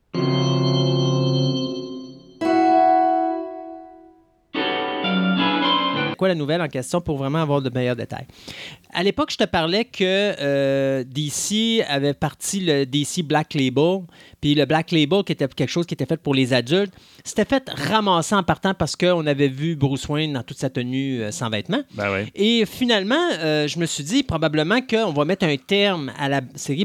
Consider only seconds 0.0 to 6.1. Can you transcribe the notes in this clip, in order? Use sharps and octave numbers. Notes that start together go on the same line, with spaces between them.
C#3 F3 C4 F#4
E4 F#4
C#4 D#4 F#4 G4 A4 B4
F#3 D5 F5
C#4 D4 E4 G4 G#4 B4
C5 D5 C6
D2 A2 B4 G5